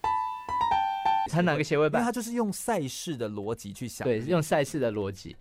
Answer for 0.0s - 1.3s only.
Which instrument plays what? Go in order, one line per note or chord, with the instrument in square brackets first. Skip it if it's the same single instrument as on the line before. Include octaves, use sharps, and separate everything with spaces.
[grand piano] A5 B5
B5
A#5
G5 A5
G5 A5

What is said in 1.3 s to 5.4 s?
他哪个协会办？因为他就是用赛事的逻辑去想，对，用赛事的逻辑。